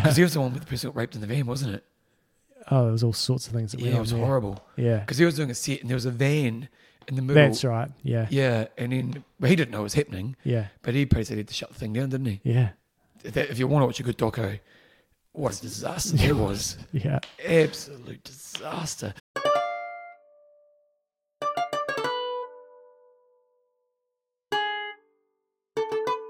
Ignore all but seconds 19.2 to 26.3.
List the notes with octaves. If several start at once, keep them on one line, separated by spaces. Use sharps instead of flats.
C#5
D5
F5
D5
F5
D5
C#5
A4
B4
G#4
A4
A4
B4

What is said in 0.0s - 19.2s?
Because he was the one with the person got raped in the van, wasn't it? Oh, there was all sorts of things that Yeah, it was there. horrible. Yeah, Because he was doing a set, and there was a van in the middle. that's right. Yeah, Yeah, and then well, he didn't know it was happening, yeah, but he basically had to shut the thing down, didn't he? yeah, If, that, if you want to watch a good doco, what a disaster that was! yeah, Absolute disaster.